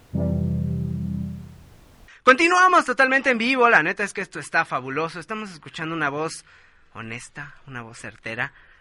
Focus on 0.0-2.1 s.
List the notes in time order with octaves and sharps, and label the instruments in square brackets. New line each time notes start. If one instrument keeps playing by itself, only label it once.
[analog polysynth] F2 C3 E3 G3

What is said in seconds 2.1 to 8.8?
Continuamos totalmente en vivo, la neta es que esto está fabuloso. Estamos escuchando una voz honesta, una voz certera